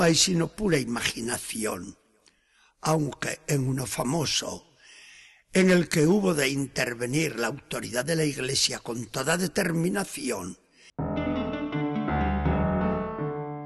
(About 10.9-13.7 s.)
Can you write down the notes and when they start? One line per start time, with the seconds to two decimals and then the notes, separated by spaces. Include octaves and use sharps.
10.99 E1
11.17 D4
11.26 B3
11.35 A3 C4
11.53 D4
11.72 D3 D4
11.96 A3
12.08 D2
12.21 G3
12.45 E1 F#3
12.81 A3
13.18 D3